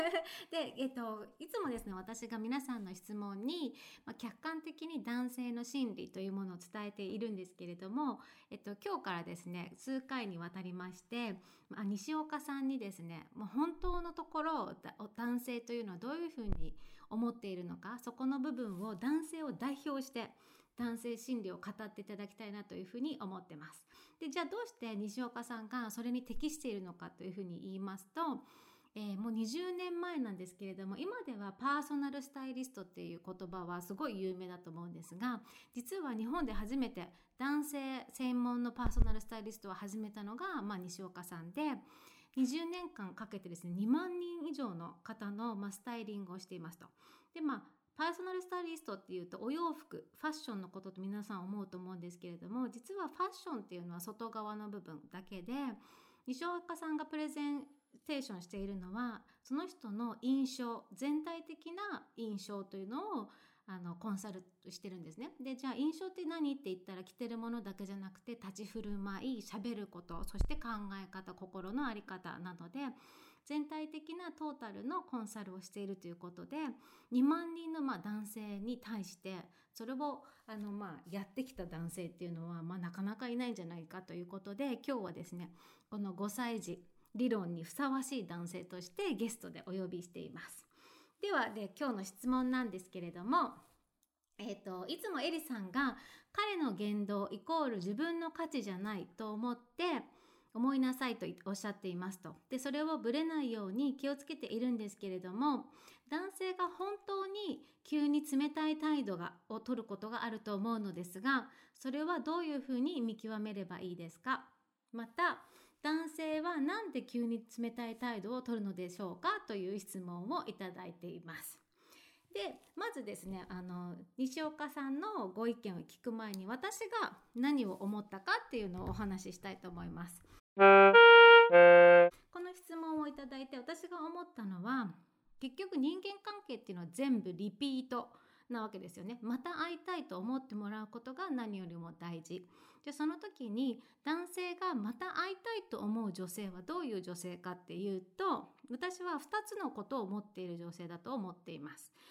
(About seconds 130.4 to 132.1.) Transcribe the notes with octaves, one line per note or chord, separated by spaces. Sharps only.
G3
A#4
F3